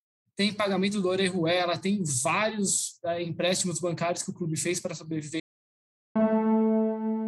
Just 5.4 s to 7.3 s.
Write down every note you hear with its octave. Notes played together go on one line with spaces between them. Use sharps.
A3